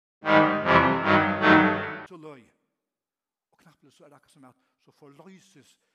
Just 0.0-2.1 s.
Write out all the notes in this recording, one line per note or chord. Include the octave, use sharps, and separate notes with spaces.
G#2 D#3 G3
F2 C3 E3 G3
G2 D#3 F#3
G2 D#3 F#3 A3